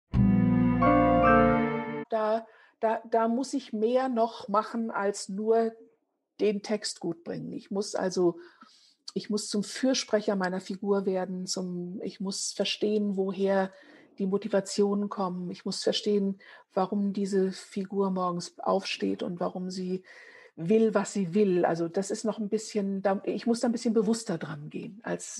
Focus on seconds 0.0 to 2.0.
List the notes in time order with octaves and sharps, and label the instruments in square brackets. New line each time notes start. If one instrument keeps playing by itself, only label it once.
[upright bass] A#1 G3 [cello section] F3 B3
[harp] D4 C#6 [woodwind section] C5 F5
[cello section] D3 A#3 A4 [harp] D6 E6 G6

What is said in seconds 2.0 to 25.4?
da da, da muss ich mehr noch machen als nur den Text gut bringen. Ich muss also, ich muss zum Fürsprecher meiner Figur werden, zum, ich muss verstehen, woher die Motivationen kommen. Ich muss verstehen, warum diese Figur morgens aufsteht und warum sie will, was sie will. Also das ist noch ein bisschen, ich muss da ein bisschen bewusster dran gehen als